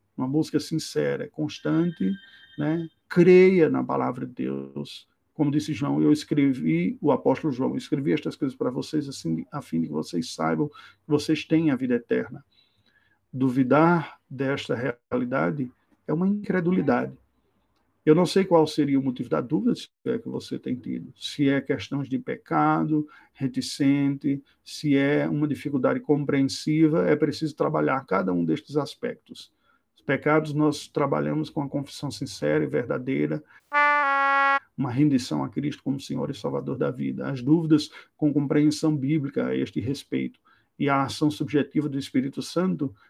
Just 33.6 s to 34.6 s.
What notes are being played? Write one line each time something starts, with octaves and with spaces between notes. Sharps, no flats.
D4
C#4